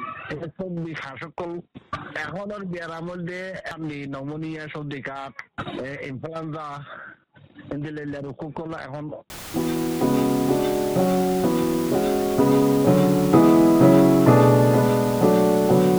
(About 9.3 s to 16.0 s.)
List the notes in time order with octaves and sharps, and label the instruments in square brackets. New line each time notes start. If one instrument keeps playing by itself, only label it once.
[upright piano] E3 B3 F#4
C#3 G#3 B3 F#4
G#3 D4 F#4
F#3 C#4 F#4
E3 B3 F#4
G#3 C#4 F#4
C#3 G#3 B3
D3 F#3 C#4
E3 G#3 B3 E4 G#4
C#3 F#3 C#4 E4
B2 A3 D4 G#4
G#3 B3 D4
F#3 A3 D4 F#4
D3 F#3 B3 F#4